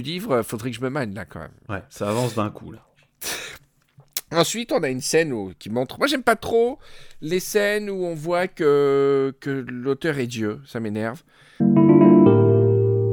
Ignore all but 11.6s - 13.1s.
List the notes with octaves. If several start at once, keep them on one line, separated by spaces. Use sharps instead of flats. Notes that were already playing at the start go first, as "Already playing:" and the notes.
Already playing: D3 G3 A#3 E4
D3 E4
D4 F4
G3 A#3 E4
A2 G4 A#4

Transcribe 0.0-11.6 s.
livre, faudrait que je me mène là quand même. Ouais, ça avance d'un coup, là. Ensuite, on a une scène où- qui montre. Moi, j'aime pas trop les scènes où on voit que, que l'auteur est Dieu. Ça m'énerve.